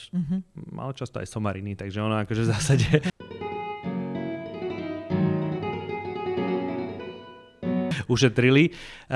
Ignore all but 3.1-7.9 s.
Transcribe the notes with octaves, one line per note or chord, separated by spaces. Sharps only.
B4
A#4
G#4
G#4
C#3 F#3 A#3
E4
A#4
G#4
F#4
E4
D#4
G#2 D#3 F#3
E4
F#4
G#4
A#4
G#4
F#4
G#4
F#4
B2 F#3 A#3 C#4 G#4
F#4
E4
F#4
A#4
B4
B2 F#3 B3 C#5